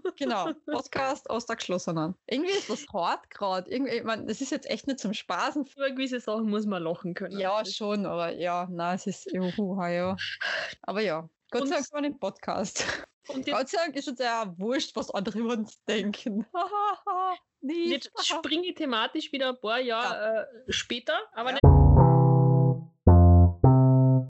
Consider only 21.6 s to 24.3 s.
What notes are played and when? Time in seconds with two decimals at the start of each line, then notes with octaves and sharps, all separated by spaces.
21.64 A#1 E2 C#3
21.96 C3 D#3 E3
23.07 F2
23.64 C3